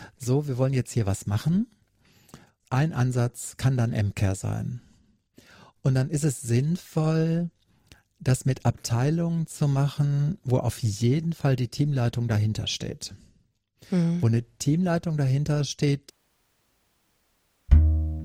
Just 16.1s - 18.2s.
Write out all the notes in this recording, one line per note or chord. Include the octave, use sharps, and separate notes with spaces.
D#2